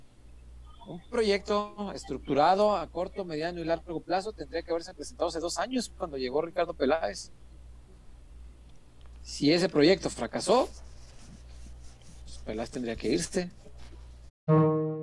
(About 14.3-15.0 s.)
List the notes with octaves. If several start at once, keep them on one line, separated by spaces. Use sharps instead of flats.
D#3